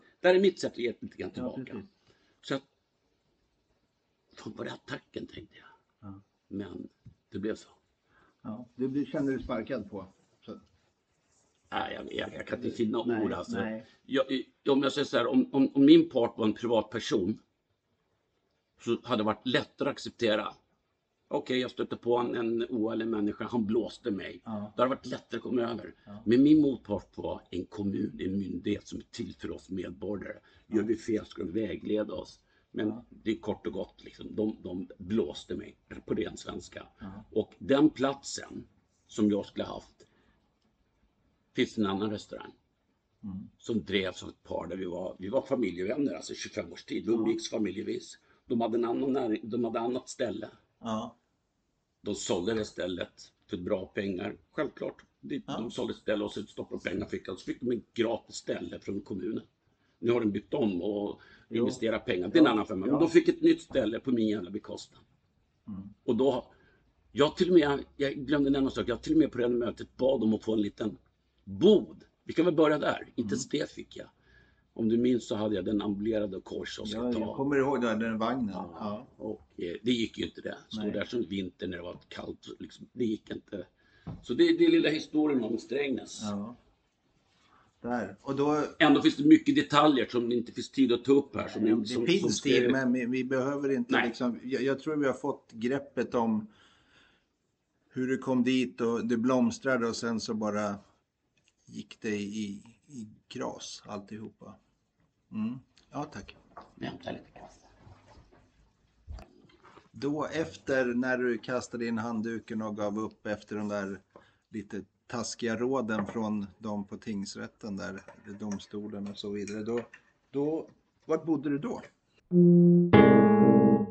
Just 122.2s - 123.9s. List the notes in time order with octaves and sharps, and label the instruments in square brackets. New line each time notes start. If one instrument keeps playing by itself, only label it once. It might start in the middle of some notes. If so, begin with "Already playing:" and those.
[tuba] F3
[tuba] C2 [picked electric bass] A2 G#3
[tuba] C2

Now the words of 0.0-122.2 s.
Det här är mitt sätt att ge lite grann Ja, tillbaka. precis. så att, fan var det attacken tänkte jag. Ja. Men det blev så. Ja, du blir- kände dig sparkad på. Nej, jag, jag, jag kan inte finna Nej, ord alltså. nej. Jag, om jag säger så här, om, om, om min part var en privatperson så hade det varit lättare att acceptera. Okej, jag stötte på en, en oärlig människa, han blåste mig. Ja. Det hade varit lättare att komma över. Men min motpart var en kommun, en myndighet som är till för oss medborgare. Gör vi fel ska de vägleda oss. Men det är kort och gott, liksom. de, de blåste mig på ren svenska. Och den platsen som jag skulle haft finns en annan restaurang som drevs av ett par där vi var, vi var familjevänner, alltså 25 års tid. Vi umgicks familjevis. De hade, en annan näring, de hade annat ställe. Ja. De sålde det stället för bra pengar. Självklart. De, de sålde ställe och så stoppade de pengar i fickan. Så fick de en gratis ställe från kommunen. Nu har de bytt om och investerat pengar. Det är en annan femma. Men de fick ett nytt ställe på min jävla bekostnad. Och då, jag till och med, jag glömde nämna en sak. Jag till och med på det mötet bad om att få en liten bod. Vi kan väl börja där. Inte ens det fick jag. Om du minns så hade jag den ambulerade kors och ska Ja, jag kommer ihåg den, den vagnen. Ja. Och eh, det gick ju inte det. Stå Nej. där som vinter när det var kallt. Liksom, det gick inte. Så det, det är lilla historien om Strängnäs. Ja. Där. Och då, Ändå finns det mycket detaljer som det inte finns tid att ta upp här. Som, det som, finns som tid men vi, vi behöver inte Nej. liksom, jag, jag tror vi har fått greppet om hur du kom dit och det blomstrade och sen så bara gick det i, i gras alltihopa. Mm. Ja tack. Vänta lite kaffe. Då efter när du kastade in handduken och gav upp efter de där lite taskiga råden från de på tingsrätten där, domstolen och så vidare. Då, då, vart bodde du då?